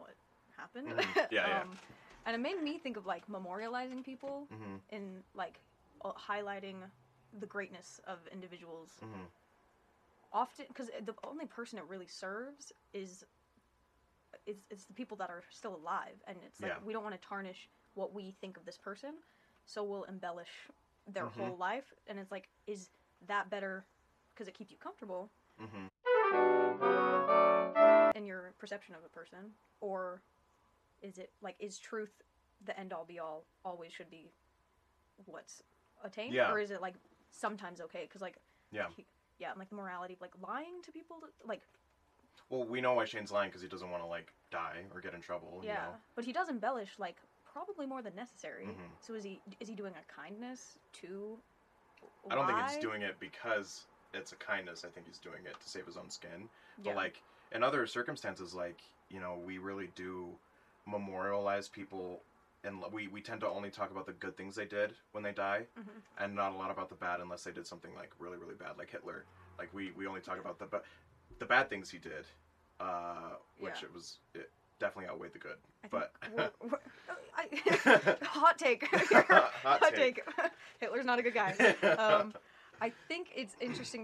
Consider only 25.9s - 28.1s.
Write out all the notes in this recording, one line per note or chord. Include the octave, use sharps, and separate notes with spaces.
B4
A4
G4
B2 G3 D4 F#4
C#3 F#3 B3 G4
C#5
C#5
F#3 A3 C#4 D5
A2 G3 D4 E5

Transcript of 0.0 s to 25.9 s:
what happened. Mhm. Yeah, yeah. um, and it made me think of like memorializing people Mm-hmm. in like uh, highlighting the greatness of individuals. Mm-hmm. Often, because the only person it really serves is it's, is the people that are still alive, and it's like Yeah. we don't want to tarnish what we think of this person, so we'll embellish their Mhm. whole life, and it's like, is that better because it keeps you comfortable Mm-hmm.